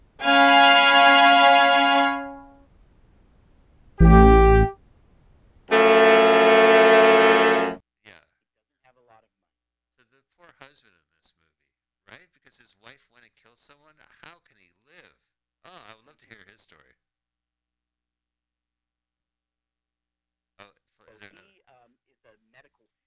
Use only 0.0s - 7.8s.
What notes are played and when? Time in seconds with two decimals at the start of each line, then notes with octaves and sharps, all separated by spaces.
0.23 C#4 C#5 F5 G#5 B5
4.00 A1 G4
5.71 F#2 F3 A3